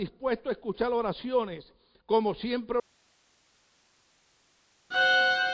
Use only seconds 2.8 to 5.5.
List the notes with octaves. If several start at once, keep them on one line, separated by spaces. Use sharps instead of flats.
C5 F#5